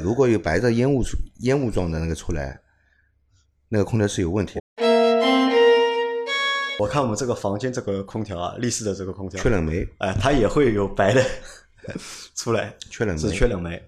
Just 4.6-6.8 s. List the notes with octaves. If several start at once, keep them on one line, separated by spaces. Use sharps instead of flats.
A#3 E5
C4 C6
A#4
C#5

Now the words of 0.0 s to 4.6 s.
如果有白的烟雾出烟雾状的那个出来，那个空调是有问题的。